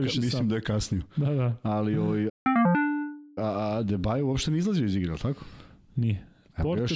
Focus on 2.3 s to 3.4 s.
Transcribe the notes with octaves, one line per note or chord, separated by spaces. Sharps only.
C4
A#3
F3
D4